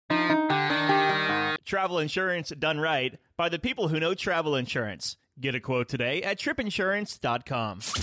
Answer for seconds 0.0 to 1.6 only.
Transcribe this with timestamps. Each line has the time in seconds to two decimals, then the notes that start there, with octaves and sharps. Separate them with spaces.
0.10 F3 D#4
0.30 D#4
0.50 D3 G4
0.70 D#3 D4
0.89 G4
1.09 G3
1.29 G#2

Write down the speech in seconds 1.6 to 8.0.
Travel insurance done right by the people who know travel insurance. Get a quote today at tripinsurance.com.